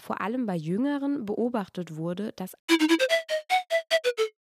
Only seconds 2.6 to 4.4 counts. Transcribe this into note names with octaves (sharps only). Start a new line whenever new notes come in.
E4
D#4
E4
C5
E5
D#5
F#5
E5
E5
B4
A4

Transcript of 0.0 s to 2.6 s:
vor allem bei Jüngeren beobachtet wurde, dass